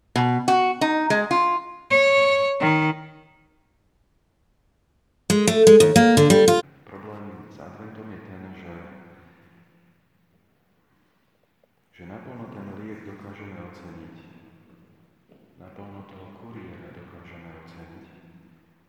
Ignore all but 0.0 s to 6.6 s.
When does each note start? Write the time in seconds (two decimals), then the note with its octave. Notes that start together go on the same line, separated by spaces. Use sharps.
0.16 B2
0.48 F#4
0.81 D#4
1.10 G#3
1.31 F4
1.91 C#5
2.60 D#3
5.30 G#3
5.47 A3
5.67 G#3
5.80 D#2
5.96 A#3
6.17 D3
6.30 G3
6.48 F4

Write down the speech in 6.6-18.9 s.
Problém s adventom je ten, že že naplno ten liek dokážeme oceniť, Naplno toho kuriéra dokážeme oceniť.